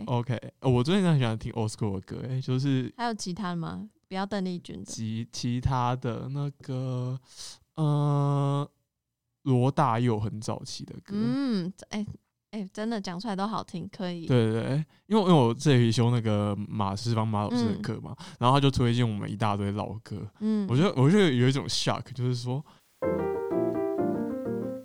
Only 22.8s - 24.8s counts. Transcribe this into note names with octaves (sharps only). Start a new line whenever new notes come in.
F2 E3 G3 A4 C5
G4 A#4
G4 A#4
A#2 F3 E4 G4
E4 G4
A2 E3 G3 D4 F4
A#3 D4
C4
A#2 G3 A#3
C4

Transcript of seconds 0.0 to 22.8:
，OK，呃我最近很喜欢听 old school 的歌，哎，就是还有其他的吗？不要邓丽君的，其其他的那个呃罗大佑很早期的歌，嗯，哎哎，真的讲出来都好听，可以。对对对，因为因为我这里修那个马世芳马老师的课嘛，然后他就推荐我们一大堆老歌，嗯，我觉得我觉得有一种 shock，就是说。